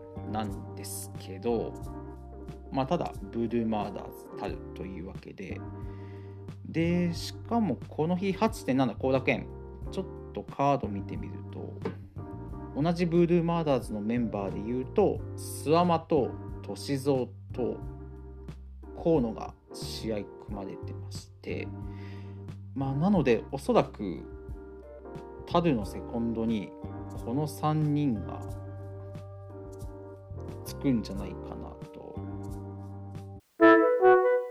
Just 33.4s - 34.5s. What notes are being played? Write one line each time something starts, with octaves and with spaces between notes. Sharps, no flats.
E4 A4
B4
F#4 B4
B4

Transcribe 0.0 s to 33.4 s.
なんですけど、まあ、ただ、ブルーマーダーズたるというわけで、で、しかもこの日8.7後楽園、ちょっとカード見てみると、同じブルーマーダーズのメンバーで言うと諏訪間と歳三と河野が試合組まれてましてまあなのでおそらくタルのセコンドに この3人が つくんじゃないかなと